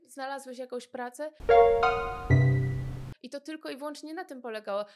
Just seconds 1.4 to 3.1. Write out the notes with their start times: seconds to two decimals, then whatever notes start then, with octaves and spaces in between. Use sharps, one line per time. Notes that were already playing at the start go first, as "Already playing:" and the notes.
1.49 A#4 C#5 F5
1.83 F#5 C6 D#6 F6
2.30 G2 C3 B6